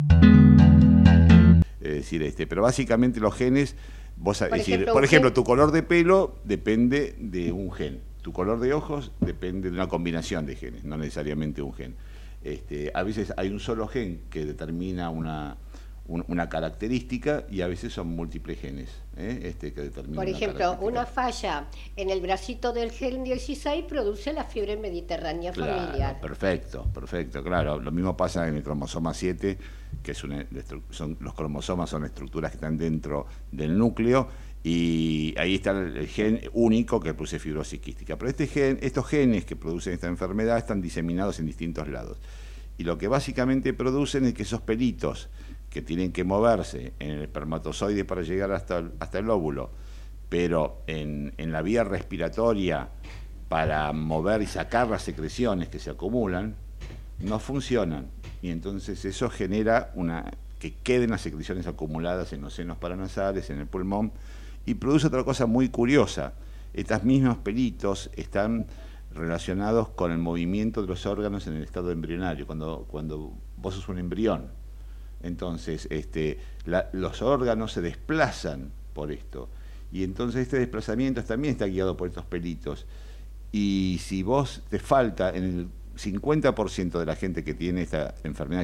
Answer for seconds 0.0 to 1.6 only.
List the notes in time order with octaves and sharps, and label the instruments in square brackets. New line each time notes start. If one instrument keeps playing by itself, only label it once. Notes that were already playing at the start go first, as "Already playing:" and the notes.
Already playing: [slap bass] D3
E2
G#3 B3
D3
E2
E2
E2
E2 F3 A3